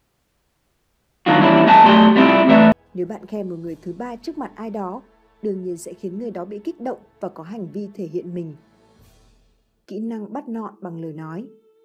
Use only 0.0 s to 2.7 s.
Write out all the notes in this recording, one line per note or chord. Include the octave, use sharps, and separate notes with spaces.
D#3 F#3 A#3 D4 F4 F#4
E3 G3 A#3 C#4 D4 E4
A#3 A#4 D#5 G#5 A5
B1 F#3 A3 G4 D5 C6
G3 B3 C4 E4 F4 D5
E3 A3 B4 D5 E5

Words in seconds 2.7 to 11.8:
Nếu bạn khen một người thứ ba trước mặt ai đó, đương nhiên sẽ khiến người đó bị kích động và có hành vi thể hiện mình kỹ năng bắt nọn bằng lời nói.